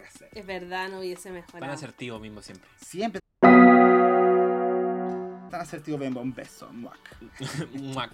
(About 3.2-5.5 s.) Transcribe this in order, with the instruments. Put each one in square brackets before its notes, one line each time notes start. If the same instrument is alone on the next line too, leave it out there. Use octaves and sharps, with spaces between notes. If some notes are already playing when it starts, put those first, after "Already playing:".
[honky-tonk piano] F#3 B3 F5 G5 D#6 B6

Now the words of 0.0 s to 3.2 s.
hacer. Es verdad, no hubiese Tan mejorado. asertivo mismo siempre. Siempre